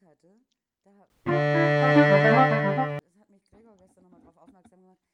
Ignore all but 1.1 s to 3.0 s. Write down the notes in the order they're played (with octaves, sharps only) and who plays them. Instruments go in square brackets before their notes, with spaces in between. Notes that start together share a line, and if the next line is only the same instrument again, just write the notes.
[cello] D3 [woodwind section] F4
[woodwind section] E4
C4
D4
G3
A3
A#3
C4
A3
G3
C4